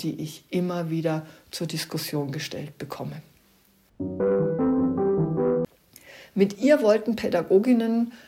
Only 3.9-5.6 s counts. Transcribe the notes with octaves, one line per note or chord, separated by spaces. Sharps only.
F#2
G3 B4
E3
C4 A4
F#2
G3 G4
E3
B3 G4